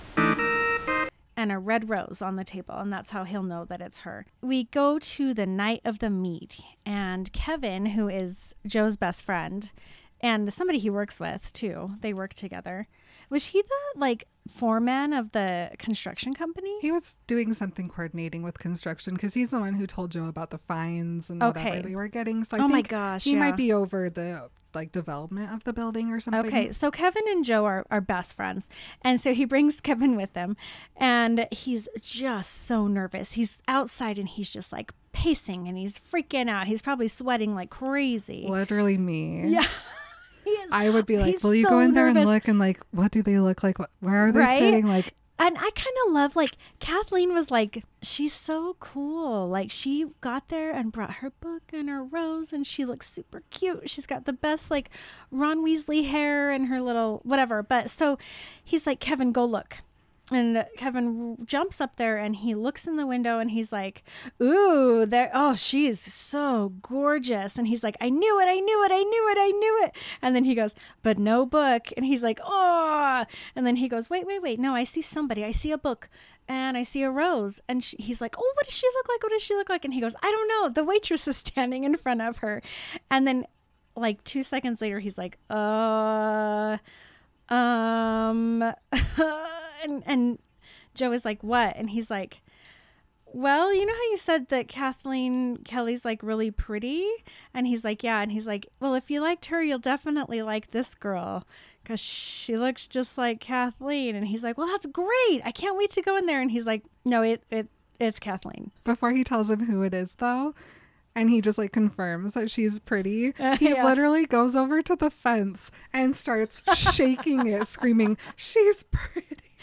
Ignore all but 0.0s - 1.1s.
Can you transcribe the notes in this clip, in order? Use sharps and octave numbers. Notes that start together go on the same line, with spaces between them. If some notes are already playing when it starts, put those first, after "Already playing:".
E3 A3 D4 D#4
A#4 E6
D#4 C5